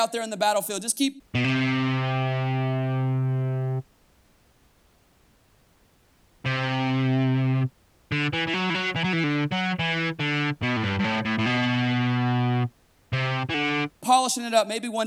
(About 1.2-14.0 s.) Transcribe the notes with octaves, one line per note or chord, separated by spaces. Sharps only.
B2
C3
C3
D3
E3
E3
F#3
E3
F#3
E3
F#3
E3
D3
F#3
E3
D3
B2
A2
G2
G2
A2
A2
A2
B2
C3
E3
D3